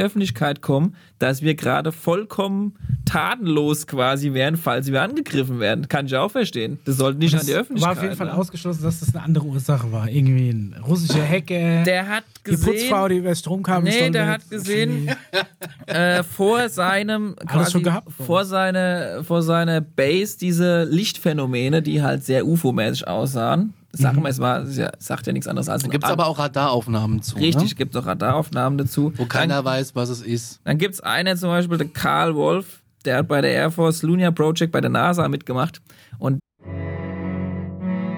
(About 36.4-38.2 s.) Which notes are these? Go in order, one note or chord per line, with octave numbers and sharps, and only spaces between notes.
F#2 C#3 E3
F#3
A2 E3 F#3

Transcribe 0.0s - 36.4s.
Öffentlichkeit kommen, dass wir gerade vollkommen tatenlos quasi wären, falls wir angegriffen werden. Kann ich auch verstehen. Das sollte nicht Das an die Öffentlichkeit. war auf jeden Fall ne? ausgeschlossen, dass das eine andere Ursache war. Irgendwie ein russischer Hacker, Der hat die gesehen, Putzfrau, die über das Stromkabel Nee, der hat gesehen, äh, vor seinem Alles schon gehabt? vor seiner vor seiner Base diese Lichtphänomene, die halt sehr UFO-mäßig aussahen. Sagen wir, es war, es ja- sagt ja nichts anderes als ein Gibt es aber auch Radaraufnahmen zu. Richtig, Ne? gibt auch Radaraufnahmen dazu. Wo keiner weiß, was es ist. Dann gibt's einen zum Beispiel, der Carl Wolf, der hat bei der Air Force Lunar Project bei der NASA mitgemacht und